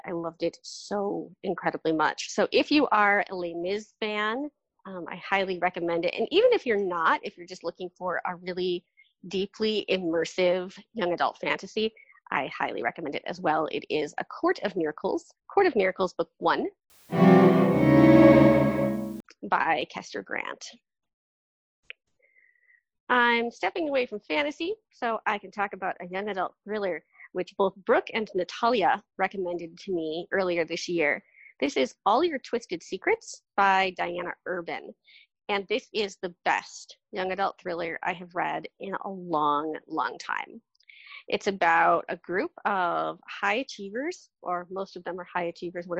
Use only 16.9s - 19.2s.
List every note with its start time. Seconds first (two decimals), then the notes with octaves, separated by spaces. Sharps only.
17.12 C3 E3 F3 G3 F#4 G4
17.70 D#2 C#3 G#3 D#4 E4 C#5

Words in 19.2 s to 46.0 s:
by Kester Grant. I'm stepping away from fantasy so I can talk about a young adult thriller which both Brooke and Natalia recommended to me earlier this year. This is All Your Twisted Secrets by Diana Urban. And this is the best young adult thriller I have read in a long, long time. It's about a group of high achievers, or most of them are high achievers, one